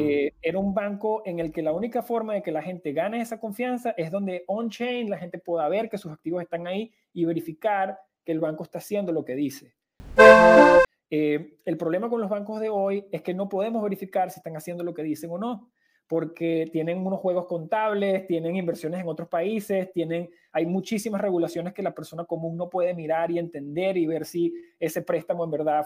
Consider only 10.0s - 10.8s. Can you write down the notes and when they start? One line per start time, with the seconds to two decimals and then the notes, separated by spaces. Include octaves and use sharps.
10.18 A3 C5
10.37 F3
10.56 D4